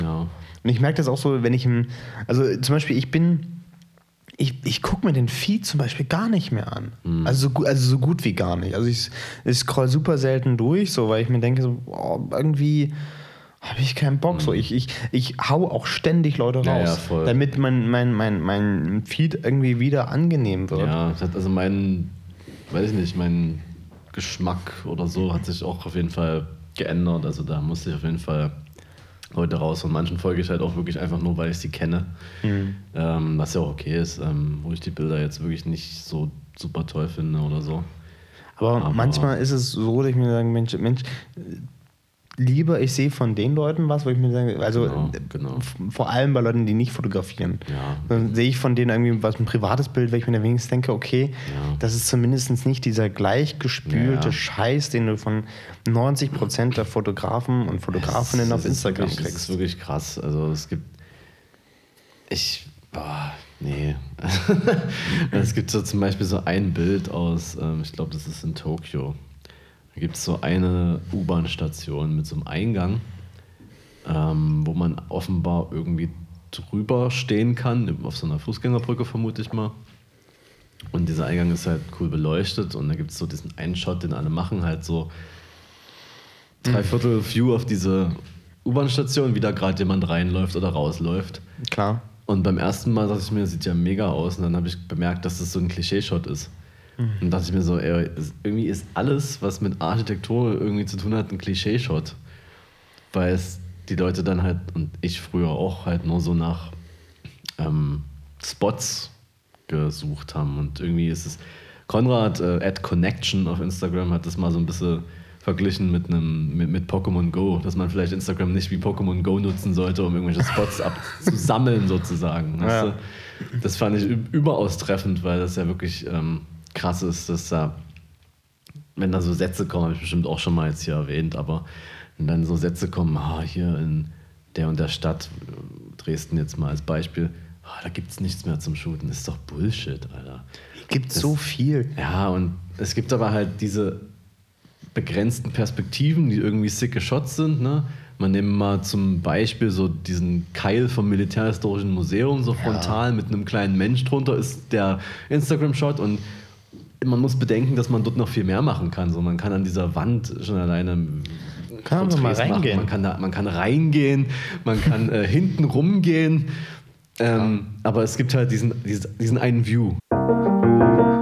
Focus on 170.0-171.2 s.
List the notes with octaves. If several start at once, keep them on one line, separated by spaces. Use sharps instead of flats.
C2
A#3
G3
A#2
C2
A#3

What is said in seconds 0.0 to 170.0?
ja. Und ich merke das auch so, wenn ich im, also zum Beispiel, ich bin, ich, ich gucke mir den Feed zum Beispiel gar nicht mehr an. Mhm. Also, so, also so gut wie gar nicht. Also ich, ich scroll super selten durch, so, weil ich mir denke, so, oh, irgendwie habe ich keinen Bock. So, ich, ich, ich hau auch ständig Leute raus, Mhm. Ja, ja, damit mein, mein, mein, mein Feed irgendwie wieder angenehm wird. Ja, also mein, weiß ich nicht, mein Geschmack oder so hat sich auch auf jeden Fall geändert. Also da musste ich auf jeden Fall heute raus. Von manchen folge ich halt auch wirklich einfach nur, weil ich sie kenne. Ähm, was ja auch okay ist, ähm, wo ich die Bilder jetzt wirklich nicht so super toll finde oder so. Aber, Aber- manchmal ist es so, dass ich mir sage, Mensch, Mensch, lieber ich sehe von den Leuten was, wo ich mir sage, also Genau, äh, genau. vor allem bei Leuten, die nicht fotografieren. Ja. Dann sehe ich von denen irgendwie was, ein privates Bild, weil ich mir dann wenigstens denke, okay, Ja. das ist zumindest nicht dieser gleichgespülte Ja. Scheiß, den du von 90 Prozent der Fotografen und Fotografinnen auf ist Instagram wirklich, Es ist kriegst. wirklich krass. Also es gibt. Ich. Boah, nee. es gibt so zum Beispiel so ein Bild aus, ähm, ich glaube, das ist in Tokio. Da gibt es so eine U-Bahn-Station mit so einem Eingang, ähm, wo man offenbar irgendwie drüber stehen kann, auf so einer Fußgängerbrücke vermute ich mal. Und dieser Eingang ist halt cool beleuchtet und da gibt es so diesen einen Shot, den alle machen, halt so drei Viertel View auf diese U-Bahn-Station, wie da gerade jemand reinläuft oder rausläuft. Klar. Und beim ersten Mal dachte ich mir, das sieht ja mega aus. Und dann habe ich bemerkt, dass das so ein Klischee-Shot ist. Und dann dachte ich mir so, ey, irgendwie ist alles, was mit Architektur irgendwie zu tun hat, ein Klischee-Shot. Weil es die Leute dann halt, und ich früher auch, halt nur so nach ähm, Spots gesucht haben. Und irgendwie ist es, Konrad äh, at Connection auf Instagram hat das mal so ein bisschen verglichen mit einem mit, mit Pokémon Go, dass man vielleicht Instagram nicht wie Pokémon Go nutzen sollte, um irgendwelche Spots abzusammeln sozusagen. Ja. Das fand ich überaus treffend, weil das ja wirklich ähm, krass ist, dass da, wenn da so Sätze kommen, habe ich bestimmt auch schon mal jetzt hier erwähnt, aber wenn dann so Sätze kommen, ah, hier in der und der Stadt, Dresden jetzt mal als Beispiel, ah, da gibt es nichts mehr zum Shooten. Das ist doch Bullshit, Alter. Gibt so viel. Ja, und es gibt aber halt diese begrenzten Perspektiven, die irgendwie sicke Shots sind. Ne? Man nimmt mal zum Beispiel so diesen Keil vom Militärhistorischen Museum, so frontal mit einem kleinen Mensch drunter, ist der Instagram-Shot und man muss bedenken, dass man dort noch viel mehr machen kann. So, man kann an dieser Wand schon alleine Kann man mal machen. reingehen. Man kann, da, man kann reingehen, man kann äh, hinten rumgehen. Ähm, aber es gibt halt diesen, diesen, diesen einen View.